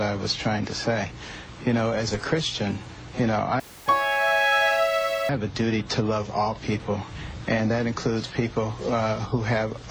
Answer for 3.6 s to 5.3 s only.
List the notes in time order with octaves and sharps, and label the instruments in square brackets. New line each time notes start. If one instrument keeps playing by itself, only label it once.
[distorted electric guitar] C#5 [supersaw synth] E5 [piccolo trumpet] G#5 [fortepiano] C#6